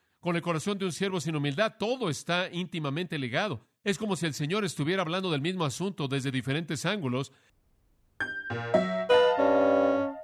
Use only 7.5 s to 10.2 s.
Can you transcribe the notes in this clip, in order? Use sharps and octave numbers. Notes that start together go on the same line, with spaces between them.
G6
A#2
F#3 E5
B4 D#5 F5 A5
G2 C#4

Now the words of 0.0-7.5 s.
con el corazón de un siervo sin humildad. Todo está íntimamente ligado. Es como si el Señor estuviera hablando del mismo asunto desde diferentes ángulos